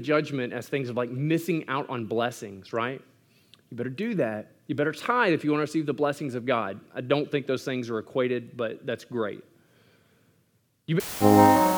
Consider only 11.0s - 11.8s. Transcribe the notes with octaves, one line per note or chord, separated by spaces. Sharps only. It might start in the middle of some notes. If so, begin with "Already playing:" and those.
G#2 C4
D#4
F#3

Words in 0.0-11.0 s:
judgment as things of like missing out on blessings, right? You better do that. You better tithe if you want to receive the blessings of God. I don't think those things are equated, but that's great. You,